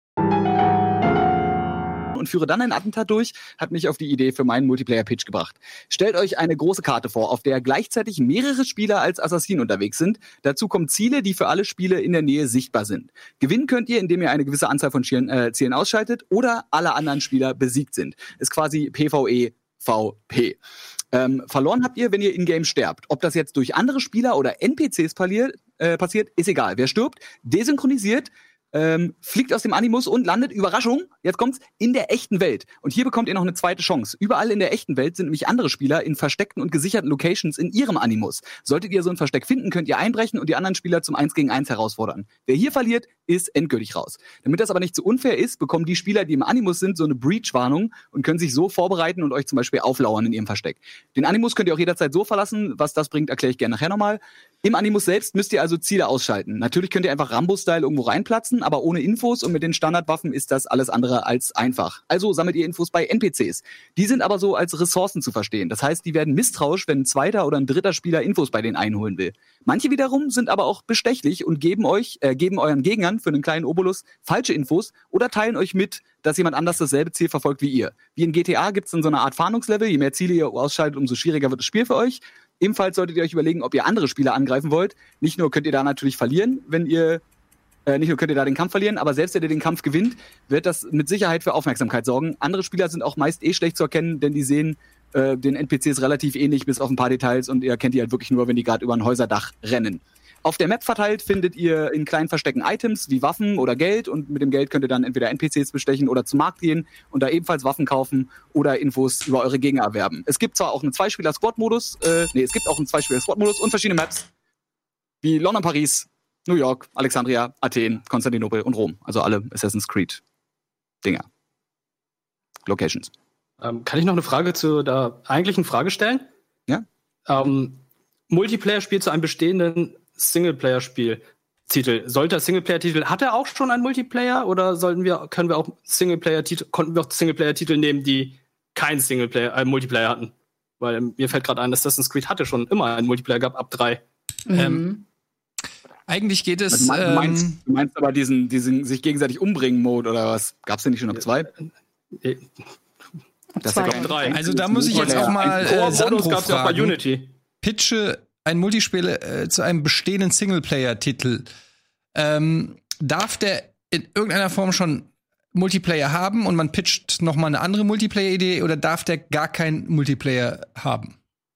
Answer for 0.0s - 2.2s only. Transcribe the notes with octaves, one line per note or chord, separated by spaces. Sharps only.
G#2 E3 G3 A5
G#5
F#5
G5
G#2 E3 G3 F#5
E2 C#3 F3 A3 F5
F#5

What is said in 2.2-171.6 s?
und führe dann ein Attentat durch, hat mich auf die Idee für meinen Multiplayer-Pitch gebracht. Stellt euch eine große Karte vor, auf der gleichzeitig mehrere Spieler als Assassinen unterwegs sind. Dazu kommen Ziele, die für alle Spiele in der Nähe sichtbar sind. Gewinnen könnt ihr, indem ihr eine gewisse Anzahl von Zielen, äh, Zielen ausschaltet oder alle anderen Spieler besiegt sind. Ist quasi PvE VP. Ähm, verloren habt ihr, wenn ihr in-game sterbt. Ob das jetzt durch andere Spieler oder NPCs äh, passiert, ist egal. Wer stirbt, desynchronisiert, ähm, fliegt aus dem Animus und landet, Überraschung, jetzt kommt's, in der echten Welt. Und hier bekommt ihr noch eine zweite Chance. Überall in der echten Welt sind nämlich andere Spieler in versteckten und gesicherten Locations in ihrem Animus. Solltet ihr so ein Versteck finden, könnt ihr einbrechen und die anderen Spieler zum 1 gegen 1 herausfordern. Wer hier verliert, ist endgültig raus. Damit das aber nicht zu unfair ist, bekommen die Spieler, die im Animus sind, so eine Breach-Warnung und können sich so vorbereiten und euch zum Beispiel auflauern in ihrem Versteck. Den Animus könnt ihr auch jederzeit so verlassen. Was das bringt, erkläre ich gerne nachher nochmal. Im Animus selbst müsst ihr also Ziele ausschalten. Natürlich könnt ihr einfach Rambo-Style irgendwo reinplatzen, aber ohne Infos und mit den Standardwaffen ist das alles andere als einfach. Also sammelt ihr Infos bei NPCs. Die sind aber so als Ressourcen zu verstehen. Das heißt, die werden misstrauisch, wenn ein zweiter oder ein dritter Spieler Infos bei denen einholen will. Manche wiederum sind aber auch bestechlich und geben euch, äh, geben euren Gegnern für einen kleinen Obolus falsche Infos oder teilen euch mit, dass jemand anders dasselbe Ziel verfolgt wie ihr. Wie in GTA gibt's dann so eine Art Fahndungslevel. Je mehr Ziele ihr ausschaltet, umso schwieriger wird das Spiel für euch. Ebenfalls solltet ihr euch überlegen, ob ihr andere Spieler angreifen wollt. Nicht nur könnt ihr da natürlich verlieren, wenn ihr äh, nicht nur könnt ihr da den Kampf verlieren, aber selbst wenn ihr den Kampf gewinnt, wird das mit Sicherheit für Aufmerksamkeit sorgen. Andere Spieler sind auch meist eh schlecht zu erkennen, denn die sehen äh, den NPCs relativ ähnlich, bis auf ein paar Details und ihr kennt die halt wirklich nur, wenn die gerade über ein Häuserdach rennen. Auf der Map verteilt findet ihr in kleinen Verstecken Items wie Waffen oder Geld und mit dem Geld könnt ihr dann entweder NPCs bestechen oder zum Markt gehen und da ebenfalls Waffen kaufen oder Infos über eure Gegner erwerben. Es gibt zwar auch einen Zweispieler-Squad-Modus, äh, nee, es gibt auch einen Zweispieler-Squad-Modus und verschiedene Maps wie London, Paris, New York, Alexandria, Athen, Konstantinopel und Rom. Also alle Assassin's Creed Dinger. Locations. Ähm, kann ich noch eine Frage zu der eigentlichen Frage stellen? Ja. Ähm, Multiplayer-Spiel zu einem bestehenden Singleplayer-Spiel. Titel. Sollte der Singleplayer-Titel, hat er auch schon einen Multiplayer oder sollten wir, können wir auch Singleplayer-Titel, konnten wir auch Singleplayer-Titel nehmen, die keinen Singleplayer, äh, Multiplayer hatten? Weil ähm, mir fällt gerade ein, Assassin's Creed hatte schon immer einen Multiplayer gehabt, ab drei. Mhm. Eigentlich geht es. Du meinst, du meinst, Ähm, du meinst aber diesen, diesen sich gegenseitig umbringen Mode oder was? Gab's den nicht schon ab zwei? Äh, Das Zwei. ist ja, drei. also da muss ich jetzt auch mal äh, Sandro gab's ja auch bei fragen. Unity. Pitche ein Multispiel äh, zu einem bestehenden Singleplayer-Titel. Ähm, darf der in irgendeiner Form schon Multiplayer haben und man pitcht noch mal eine andere Multiplayer-Idee oder darf der gar keinen Multiplayer haben?